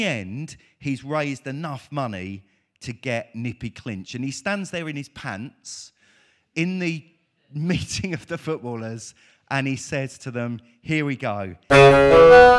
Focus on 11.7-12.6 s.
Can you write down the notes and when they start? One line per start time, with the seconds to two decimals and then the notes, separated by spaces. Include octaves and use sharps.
11.71 C#3
11.90 C#3
12.10 E3
12.30 B3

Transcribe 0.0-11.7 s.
end, he's raised enough money to get Nippy Clinch. And he stands there in his pants in the meeting of the footballers and he says to them, Here we go.